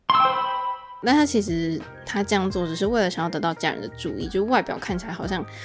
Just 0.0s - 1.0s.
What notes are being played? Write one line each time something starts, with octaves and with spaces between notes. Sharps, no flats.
C6
E6
G5
C5
B5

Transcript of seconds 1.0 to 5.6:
但他其实他这样做只是为了想要得到家人的注意，就外表看起来好像